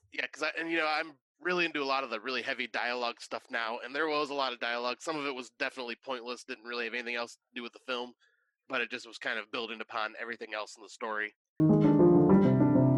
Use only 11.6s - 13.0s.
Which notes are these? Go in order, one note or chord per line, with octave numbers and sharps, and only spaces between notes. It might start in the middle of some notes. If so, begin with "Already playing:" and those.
Already playing: D#3
G#3
D4
F3
D3
G3
C3
D4
C3